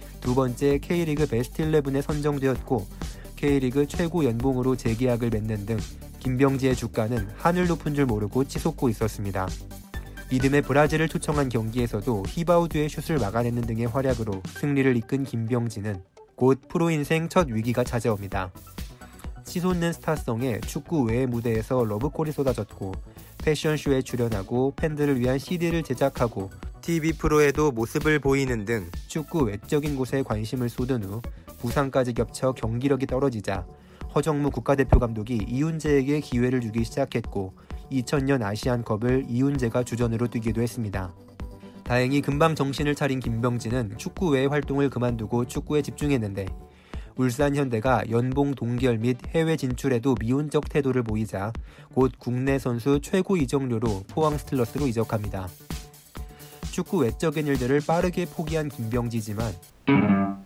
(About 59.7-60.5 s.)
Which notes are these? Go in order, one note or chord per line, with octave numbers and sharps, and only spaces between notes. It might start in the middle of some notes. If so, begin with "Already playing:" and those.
C#3
G2
G#2
G2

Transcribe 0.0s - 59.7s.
두 번째 K리그 베스트 11에 선정되었고 K리그 최고 연봉으로 재계약을 맺는 등 김병지의 주가는 하늘 높은 줄 모르고 치솟고 있었습니다. 이듬해 브라질을 초청한 경기에서도 히바우두의 슛을 막아내는 등의 활약으로 승리를 이끈 김병지는 곧 프로 인생 첫 위기가 찾아옵니다. 치솟는 스타성에 축구 외의 무대에서 러브콜이 쏟아졌고 패션쇼에 출연하고 팬들을 위한 CD를 제작하고 TV 프로에도 모습을 보이는 등 축구 외적인 곳에 관심을 쏟은 후 부상까지 겹쳐 경기력이 떨어지자 허정무 국가대표 감독이 이운재에게 기회를 주기 시작했고 2000년 아시안컵을 이운재가 주전으로 뛰기도 했습니다. 다행히 금방 정신을 차린 김병진은 축구 외의 활동을 그만두고 축구에 집중했는데 울산 현대가 연봉 동결 및 해외 진출에도 미온적 태도를 보이자 곧 국내 선수 최고 이적료로 포항 스틸러스로 이적합니다. 축구 외적인 일들을 빠르게 포기한 김병지지만